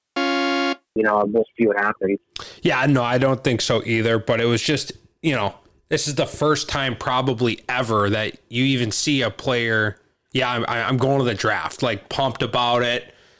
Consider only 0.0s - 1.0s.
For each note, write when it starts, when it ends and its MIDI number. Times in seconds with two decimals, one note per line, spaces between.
0.16 0.72 61
0.16 0.72 65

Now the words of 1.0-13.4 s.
You know, we'll see what happens. Yeah, no, I don't think so either. But it was just, you know, this is the first time probably ever that you even see a player. Yeah, I'm, I'm going to the draft, like pumped about it.